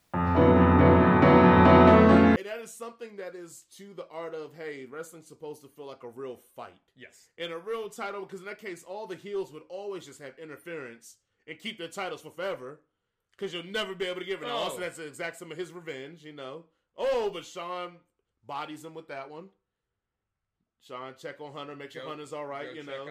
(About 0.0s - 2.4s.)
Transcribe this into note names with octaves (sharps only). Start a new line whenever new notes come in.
F2
D3 F#3 B3 E4
F2
D3 F#3 B3 E4
F2
D3 F#3 B3 E4
F2
D3 F#3 B3 E4
A3
C#4 F4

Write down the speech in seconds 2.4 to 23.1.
and that is something that is to the art of hey, wrestling's supposed to feel like a real fight Yes. and a real title. Because in that case, all the heels would always just have interference and keep their titles for forever. Because you'll never be able to give it. Oh. Austin has to exact some of his revenge, you know. Oh, but Sean bodies him with that one. Sean check on Hunter, make sure Go- Hunter's all right, go you check know.